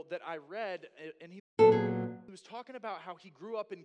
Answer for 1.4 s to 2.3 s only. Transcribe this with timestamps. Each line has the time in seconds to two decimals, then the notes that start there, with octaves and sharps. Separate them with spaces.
1.59 A#2 F#3 B3 A4
1.72 G#4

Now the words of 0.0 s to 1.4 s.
that I read, and he